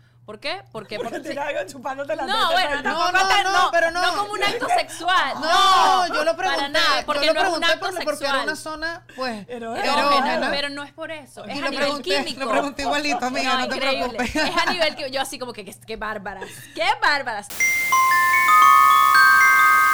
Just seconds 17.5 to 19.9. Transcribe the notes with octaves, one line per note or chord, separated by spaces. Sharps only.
C7
C6
A6
C#7
D#6
C#6
D6
G6
C7
D#6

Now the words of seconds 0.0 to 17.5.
¿Por qué? Porque, te la chupándote la no, teta, bueno, pero no, no, no, pero no. como un acto sexual. No, yo lo pregunté. Para nada, porque yo no lo es un acto porque, porque era una zona, pues, pero no es por eso, es Y a lo nivel pregunté, químico. lo pregunté igualito, amiga, no te increíble. preocupes. Es a nivel que yo así como que qué, bárbaras, qué bárbaras.